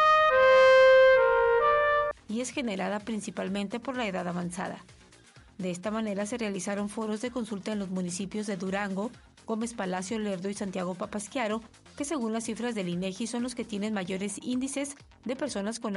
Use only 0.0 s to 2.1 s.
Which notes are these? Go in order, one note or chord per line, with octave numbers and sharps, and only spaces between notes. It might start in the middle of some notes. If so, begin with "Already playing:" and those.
Already playing: D#5
C5
A#4
D5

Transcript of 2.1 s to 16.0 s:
y es generada principalmente por la edad avanzada. De esta manera se realizaron foros de consulta en los municipios de Durango, Gómez Palacio, Lerdo y Santiago Papasquiaro, que según las cifras del INEGI son los que tienen mayores índices de personas con